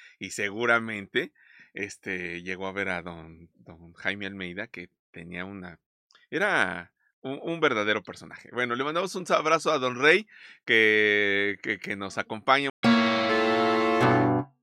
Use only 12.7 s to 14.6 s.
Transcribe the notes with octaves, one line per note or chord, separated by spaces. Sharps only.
A#3 E4 C#5
F4 A4
G2 B2